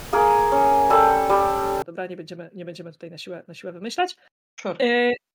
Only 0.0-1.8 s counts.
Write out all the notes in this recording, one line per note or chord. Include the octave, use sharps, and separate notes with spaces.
A#3 G#4 A#4
C#4
G3 G4 A4
G3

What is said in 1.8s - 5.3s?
Dobra, nie będziemy, nie będziemy tutaj na siłę, na siłę wymyślać. Sure.